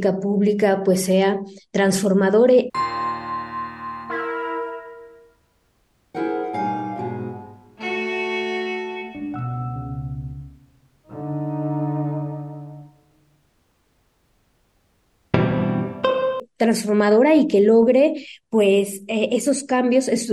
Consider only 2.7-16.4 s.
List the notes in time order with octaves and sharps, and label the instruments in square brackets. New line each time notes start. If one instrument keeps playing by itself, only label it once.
[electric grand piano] D#2 A#2 [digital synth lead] C6
[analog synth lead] E4 [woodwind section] A#4
[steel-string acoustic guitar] E4 G#4 A#4 C5 F#5
B2 G3 D#4 F5 G#5
G#2 B2 G#3
[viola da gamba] A3 F#4
[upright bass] G#2 [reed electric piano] D4
[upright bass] C#2 B2 [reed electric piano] F#5 E6
[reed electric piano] C#3
[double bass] D3 D#4
[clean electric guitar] G2 B2 E3 G3 C4 E4
C5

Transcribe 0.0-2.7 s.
pública pues sea transformadora,